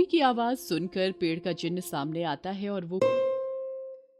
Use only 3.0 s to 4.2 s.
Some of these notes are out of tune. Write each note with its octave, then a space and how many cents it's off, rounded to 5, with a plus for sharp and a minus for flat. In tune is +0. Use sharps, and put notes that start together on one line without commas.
C5 +20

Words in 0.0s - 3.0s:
की आवाज़ सुनकर पेड़ का जिन्न सामने आता है और वो